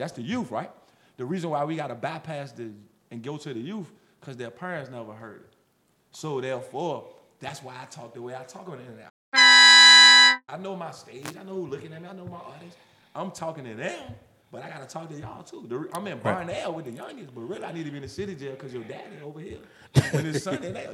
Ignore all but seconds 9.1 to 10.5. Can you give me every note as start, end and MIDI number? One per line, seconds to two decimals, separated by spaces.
9.35 10.30 60
9.35 10.30 80
9.35 10.30 83